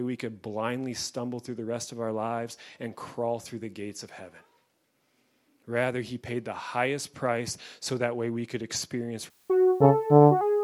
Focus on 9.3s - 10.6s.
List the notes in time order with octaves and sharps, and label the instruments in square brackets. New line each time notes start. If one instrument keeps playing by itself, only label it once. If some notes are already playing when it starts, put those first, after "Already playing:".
[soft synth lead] F#4
[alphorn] C#3 [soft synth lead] A4
[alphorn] D3
[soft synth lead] F#4
G#4